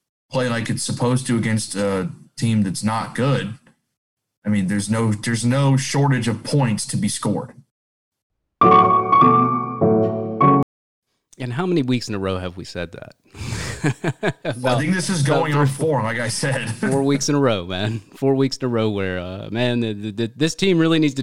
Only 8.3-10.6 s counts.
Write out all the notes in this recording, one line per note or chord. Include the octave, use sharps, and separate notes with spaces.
A2 F#3 A3 D6
C#6
C#6
C#6
B2 A3 D6
A2 F#3 A3
C#3 F#3 A3 C#6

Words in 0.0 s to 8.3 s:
play like it's supposed to against a team that's not good, I mean, there's no there's no shortage of points to be scored.